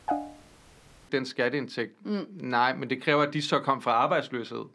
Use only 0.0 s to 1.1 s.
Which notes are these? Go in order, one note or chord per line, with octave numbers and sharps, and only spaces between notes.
D4 D#5 F5 F#5 G#5